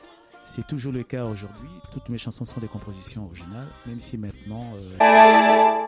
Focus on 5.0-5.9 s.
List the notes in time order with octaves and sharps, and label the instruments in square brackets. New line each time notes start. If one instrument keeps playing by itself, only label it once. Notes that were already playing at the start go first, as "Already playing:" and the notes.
Already playing: [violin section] A3 E4 G#4 D5 A5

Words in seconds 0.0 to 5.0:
C'est toujours le cas aujourd'hui. Toutes mes chansons sont des compositions originales, même si maintenant euh,